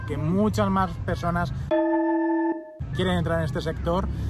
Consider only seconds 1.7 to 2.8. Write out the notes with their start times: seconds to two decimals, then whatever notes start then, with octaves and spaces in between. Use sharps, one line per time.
1.71 E4 D#5 A5